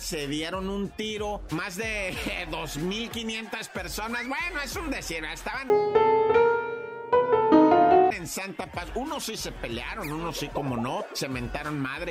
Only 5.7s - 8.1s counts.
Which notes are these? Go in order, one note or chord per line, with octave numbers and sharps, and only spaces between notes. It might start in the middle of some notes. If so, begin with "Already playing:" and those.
Already playing: G#4
A4
A4
A#4
B4
A4
D#4
F4
F#4